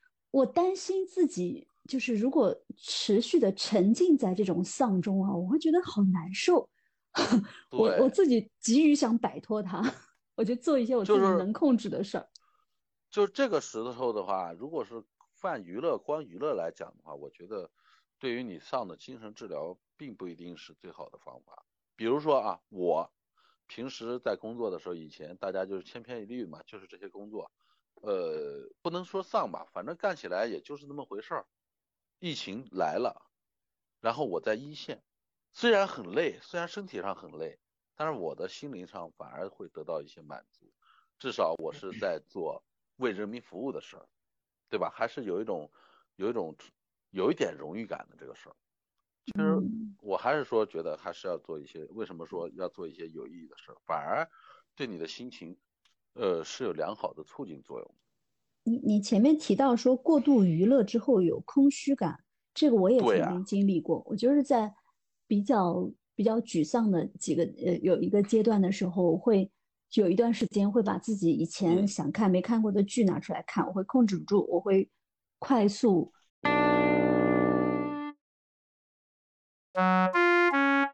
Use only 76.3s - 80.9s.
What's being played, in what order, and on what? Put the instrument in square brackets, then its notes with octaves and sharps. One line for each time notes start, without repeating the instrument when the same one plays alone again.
[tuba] B1 [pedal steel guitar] D4
[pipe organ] F#3
F4
C#4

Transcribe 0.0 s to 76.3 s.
我担心自己。就是如果持续的沉浸在这种丧中啊，我会觉得好难受。我我自己急于想摆脱它，我就做一些我自己能控制的事儿。就这个时候的话，如果是泛娱乐、光娱乐来讲的话，我觉得对于你丧的精神治疗，并不一定是最好的方法。比如说啊，我平时在工作的时候，以前大家就是千篇一律嘛，就是这些工作，呃，不能说丧吧，反正干起来也就是那么回事儿。疫情来了，然后我在一线，虽然很累，虽然身体上很累，但是我的心灵上反而会得到一些满足，至少我是在做为人民服务的事儿，对吧？还是有一种有一种有一点荣誉感的这个事儿。其实我还是说觉得还是要做一些，为什么说要做一些有意义的事儿，反而对你的心情，呃，是有良好的促进作用。你你前面提到说过度娱乐之后有空虚感，这个我也曾经经历过。我就是在比较比较沮丧的几个呃有一个阶段的时候，会有一段时间会把自己以前想看没看过的剧拿出来看，我会控制不住，我会快速